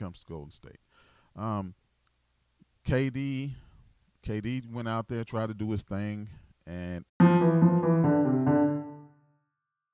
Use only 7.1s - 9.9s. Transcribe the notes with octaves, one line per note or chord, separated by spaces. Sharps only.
F3
E3
F3
E3
D3
C3
D3